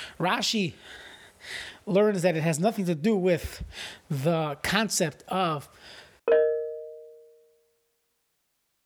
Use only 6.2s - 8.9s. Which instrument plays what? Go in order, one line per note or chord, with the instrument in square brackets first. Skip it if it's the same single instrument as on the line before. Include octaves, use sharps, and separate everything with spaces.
[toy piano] A#4 D#5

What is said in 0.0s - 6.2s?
Rashi learns that it has nothing to do with the concept of